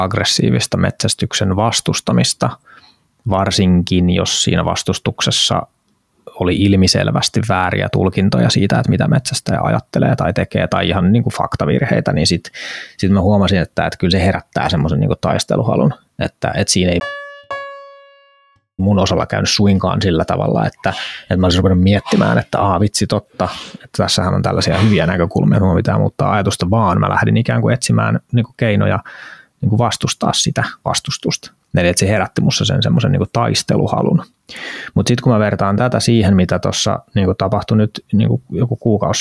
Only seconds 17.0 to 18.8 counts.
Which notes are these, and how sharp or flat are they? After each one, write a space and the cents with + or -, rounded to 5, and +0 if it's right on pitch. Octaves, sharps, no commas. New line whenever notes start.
C#5 +45
C#5 +10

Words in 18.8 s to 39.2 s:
mun osalla käynyt suinkaan sillä tavalla, että, että mä olisin ruvennut miettimään, että aa vitsi totta, että tässähän on tällaisia hyviä näkökulmia, että mun pitää muuttaa ajatusta, vaan mä lähdin ikään kuin etsimään niin kuin keinoja niin kuin vastustaa sitä vastustusta. Eli että se herätti musta sen semmoisen niin taisteluhalun. Mutta sitten kun mä vertaan tätä siihen, mitä tuossa niin tapahtui nyt niin joku kuukausi